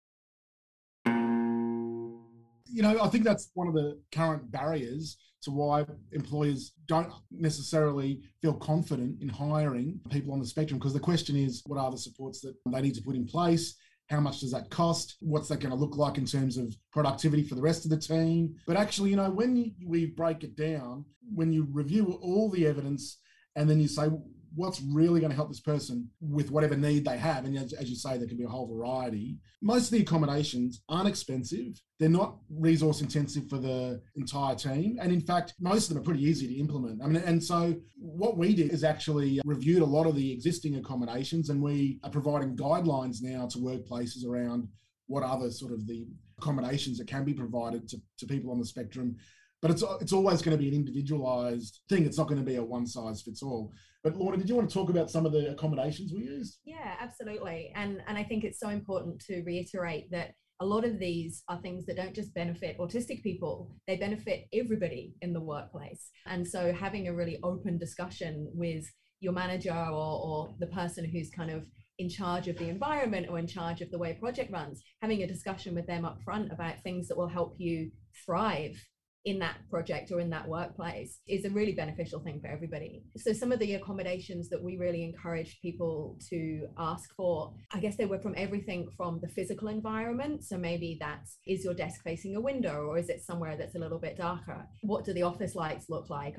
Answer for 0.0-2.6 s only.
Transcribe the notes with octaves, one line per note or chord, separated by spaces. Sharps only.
A#2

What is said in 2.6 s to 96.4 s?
You know, I think that's one of the current barriers to why employers don't necessarily feel confident in hiring people on the spectrum because the question is what are the supports that they need to put in place how much does that cost? What's that going to look like in terms of productivity for the rest of the team? But actually, you know, when we break it down, when you review all the evidence and then you say, what's really going to help this person with whatever need they have. And as, as, you say, there can be a whole variety. Most of the accommodations aren't expensive. They're not resource intensive for the entire team. And in fact, most of them are pretty easy to implement. I mean, and so what we did is actually uh, reviewed a lot of the existing accommodations and we are providing guidelines now to workplaces around what other sort of the accommodations that can be provided to, to people on the spectrum but it's it's always going to be an individualized thing. It's not going to be a one size fits all. But Lorna, did you want to talk about some of the accommodations we used? Yeah, absolutely. And and I think it's so important to reiterate that a lot of these are things that don't just benefit autistic people, they benefit everybody in the workplace. And so having a really open discussion with your manager or, or the person who's kind of in charge of the environment or in charge of the way project runs, having a discussion with them up front about things that will help you thrive in that project or in that workplace is a really beneficial thing for everybody. So some of the accommodations that we really encouraged people to ask for, I guess they were from everything from the physical environment. So maybe that's is your desk facing a window or is it somewhere that's a little bit darker? What do the office lights look like?